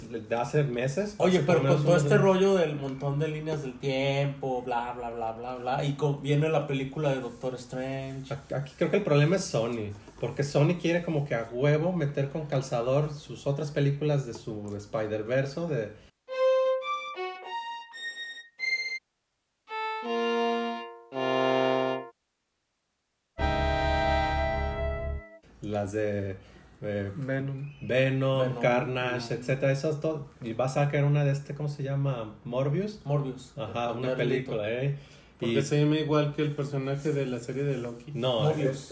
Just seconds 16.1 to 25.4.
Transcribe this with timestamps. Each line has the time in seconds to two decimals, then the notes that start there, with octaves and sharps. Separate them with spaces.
16.31 C5
16.84 D6
17.15 F#4
17.46 A#5
17.93 A#6
18.63 C7
19.69 A4
20.04 A#3 F4 A#4
21.14 C3 F4 A#4
23.39 D1 C#2 G#3 D#4 E5 G5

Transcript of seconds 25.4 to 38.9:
las de eh, Venom. Venom, Venom. Carnage, etcétera, esas todo. Y va a sacar una de este, ¿cómo se llama? Morbius. Morbius. Ajá, una película. ¿eh? Porque Y, se llama igual que el personaje de la serie de Loki. no, Mobius.